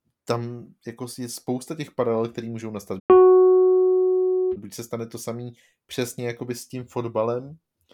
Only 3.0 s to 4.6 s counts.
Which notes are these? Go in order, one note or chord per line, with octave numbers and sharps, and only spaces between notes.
F#4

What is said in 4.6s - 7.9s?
Buď se stane to samý přesně jakoby s tím fotbalem,